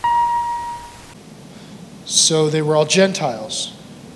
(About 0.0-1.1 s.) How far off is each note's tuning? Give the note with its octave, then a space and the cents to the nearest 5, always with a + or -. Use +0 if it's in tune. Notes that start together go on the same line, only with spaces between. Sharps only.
A#5 +30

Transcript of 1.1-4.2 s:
So they were all Gentiles